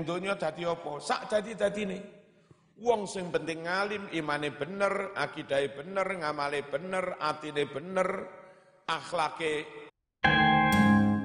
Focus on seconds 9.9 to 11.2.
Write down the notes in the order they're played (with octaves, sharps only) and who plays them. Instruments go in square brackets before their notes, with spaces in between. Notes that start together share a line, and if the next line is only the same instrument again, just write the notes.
[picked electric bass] E1 D2 D#3 [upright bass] A3 [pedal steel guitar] C5 G5 G#5
[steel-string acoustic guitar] G#2 [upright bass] G#3 C#4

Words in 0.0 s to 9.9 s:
donya dadi apa? Sak dadi nih. Wong sing penting ngalim, imane bener, akidahe bener, ngamale bener, atine bener, akhlake